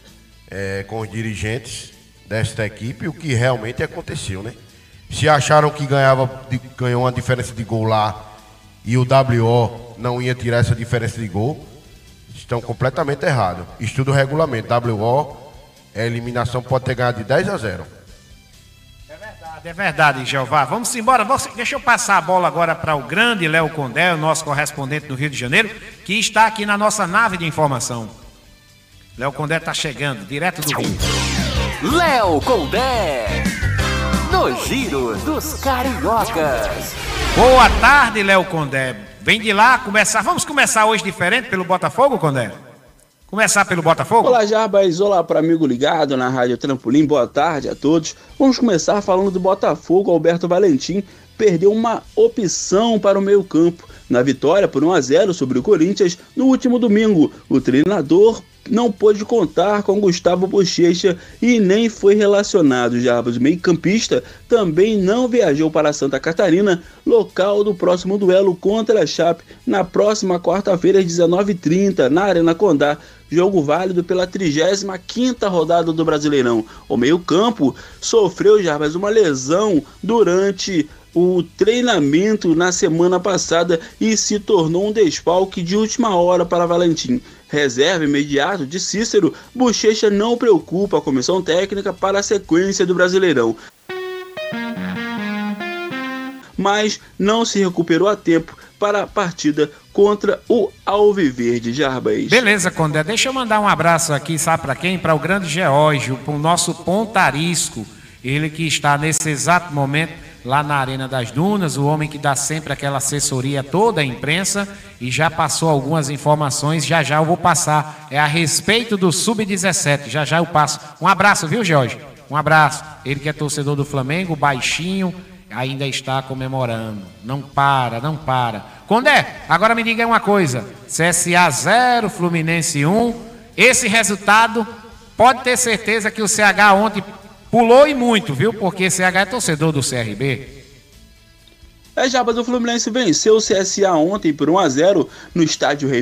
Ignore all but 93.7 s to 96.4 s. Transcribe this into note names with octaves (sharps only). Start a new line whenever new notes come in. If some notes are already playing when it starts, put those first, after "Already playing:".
F#4
D#5
A#3
F#2
A#3
G#3
F4
C4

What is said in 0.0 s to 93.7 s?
é, com os dirigentes desta equipe o que realmente aconteceu, né? Se acharam que ganhava, ganhou uma diferença de gol lá e o WO não ia tirar essa diferença de gol, estão completamente errados. Estuda o regulamento. WO, a eliminação pode ter ganhado de 10 a 0. É verdade, Jeová. Vamos embora. Você- Deixa eu passar a bola agora para o grande Léo Condé, o nosso correspondente do Rio de Janeiro, que está aqui na nossa nave de informação. Léo Condé está chegando, direto do Rio. Léo Condé. No Giro dos Cariocas. Boa tarde, Léo Condé. Vem de lá começar. Vamos começar hoje diferente pelo Botafogo, Condé? Começar pelo Botafogo? Olá, Jarbas. Olá para amigo ligado na Rádio Trampolim. Boa tarde a todos. Vamos começar falando do Botafogo. Alberto Valentim perdeu uma opção para o meio-campo. Na vitória por 1 a 0 sobre o Corinthians no último domingo, o treinador não pôde contar com Gustavo Bochecha e nem foi relacionado. Jarbas, o meio-campista, também não viajou para Santa Catarina, local do próximo duelo contra a Chape, na próxima quarta-feira às 19h30, na Arena Condá. Jogo válido pela 35ª rodada do Brasileirão. O meio-campo sofreu já mais uma lesão durante o treinamento na semana passada e se tornou um desfalque de última hora para Valentim. Reserva imediato de Cícero, Bochecha não preocupa a comissão técnica para a sequência do Brasileirão,